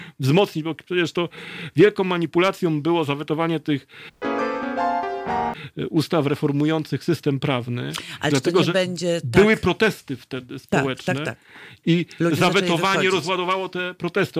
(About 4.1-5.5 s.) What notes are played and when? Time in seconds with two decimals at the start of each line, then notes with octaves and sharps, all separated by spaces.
4.22 A#3 C#4 E4 G#4 B4
4.38 A4 B4 C5 A5 D6 G6
4.61 B3 C#4
4.76 C5 F5 G#5 A5 C6
5.03 G4
5.26 B1 E2 A#3 F#5 G#5 A#5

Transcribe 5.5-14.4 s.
e, ustaw reformujących system prawny. Ale czy to dlatego, nie że będzie tak- były protesty wtedy społeczne tak, tak. i Ludzie zawetowanie rozładowało te protesty.